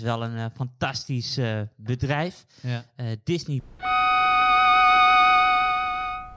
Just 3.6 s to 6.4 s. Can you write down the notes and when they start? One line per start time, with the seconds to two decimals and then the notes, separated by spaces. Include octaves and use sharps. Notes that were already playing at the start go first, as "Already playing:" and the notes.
3.83 F#5 D#6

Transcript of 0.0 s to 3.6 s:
wel een eh, fantastisch bedrijf. ja. Disney